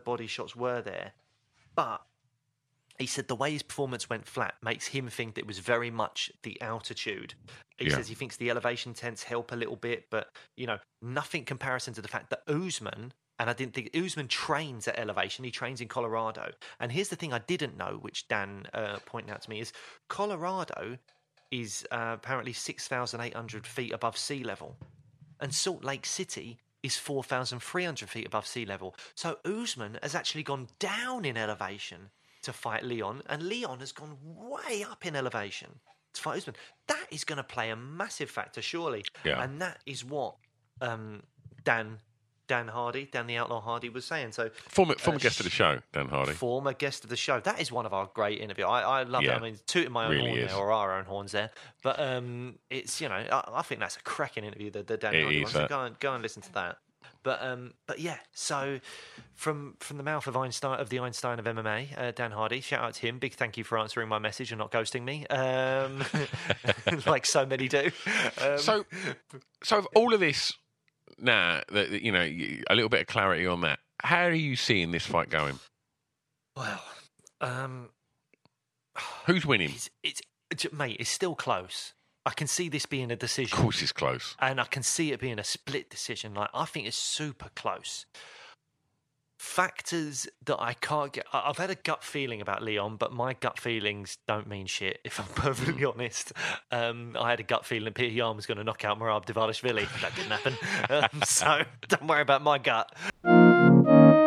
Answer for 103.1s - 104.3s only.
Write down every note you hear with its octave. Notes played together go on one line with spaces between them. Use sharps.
F3 A#3 D#4 F4 F5
C#3 F3 A#3
D#3 A#3 C#4 D#4 D#5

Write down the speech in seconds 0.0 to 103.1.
body shots were there. But he said the way his performance went flat makes him think that it was very much the altitude. He Yeah. says he thinks the elevation tents help a little bit, but you know, nothing comparison to the fact that Usman and I didn't think Usman trains at elevation. He trains in Colorado. And here's the thing I didn't know, which Dan uh, pointed out to me, is Colorado is uh, apparently six thousand eight hundred feet above sea level, and Salt Lake City is 4,300 feet above sea level. So Usman has actually gone down in elevation to fight Leon, and Leon has gone way up in elevation to fight Usman. That is going to play a massive factor, surely. Yeah. And that is what um, Dan Dan Hardy, Dan the Outlaw Hardy, was saying. So Former, former Uh, guest of the show, Dan Hardy. former guest of the show. That is one of our great interviews. I, I love Yeah. it. I mean, tooting my own Really horn is. there, or our own horns there. But um, it's you know, I, I think that's a cracking interview. The, the Dan It Hardy one. So go and go and listen to that. But um, but yeah. So from from the mouth of Einstein of the Einstein of MMA, uh, Dan Hardy. Shout out to him. Big thank you for answering my message and not ghosting me, um, like so many do. Um, So, so of all of this now, that you know, a little bit of clarity on that. How are you seeing this fight going? well, um, Who's winning? it's, it's it's- mate, it's still close. I can see this being a Of decision. course, it's close. and I can see it being a split decision. Like I think it's super close. Factors that I can't get. I've had a gut feeling about Leon, but my gut feelings don't mean shit. If I'm perfectly honest, um, I had a gut feeling Petr Yan was going to knock out Merab Dvalishvili. That didn't happen. um, so don't worry about my gut.